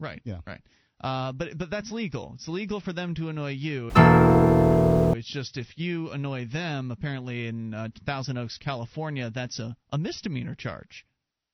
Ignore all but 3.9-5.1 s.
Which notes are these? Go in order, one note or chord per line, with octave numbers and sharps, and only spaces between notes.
E1 A#3 A4 E6